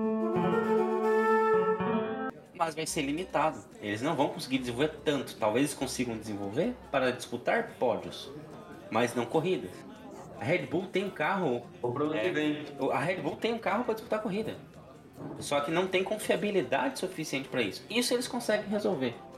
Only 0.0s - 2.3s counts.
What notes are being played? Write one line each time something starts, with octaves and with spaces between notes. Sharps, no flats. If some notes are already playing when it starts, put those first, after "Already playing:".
Already playing: A3
F4
F3 F#4
F#3 A4
A3 A#4
A4
F#4
F#4
A4
F#3
F#3
A#3
A3
C4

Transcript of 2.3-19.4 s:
Mas vai ser limitado. Eles não vão conseguir desenvolver tanto. Talvez eles consigam desenvolver para disputar pódios, mas não corridas. A Red Bull tem um carro. O problema é, que vem. A Red Bull tem um carro para disputar corrida. Só que não tem confiabilidade suficiente para isso. Isso eles conseguem resolver.